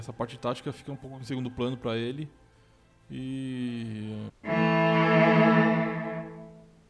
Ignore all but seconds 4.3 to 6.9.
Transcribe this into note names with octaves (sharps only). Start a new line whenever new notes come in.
E3 A3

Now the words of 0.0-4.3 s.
essa parte tática fica um pouco em segundo plano para ele. E